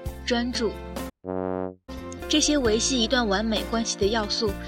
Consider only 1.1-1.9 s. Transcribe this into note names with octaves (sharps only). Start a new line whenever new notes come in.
F#2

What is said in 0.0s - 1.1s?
专注，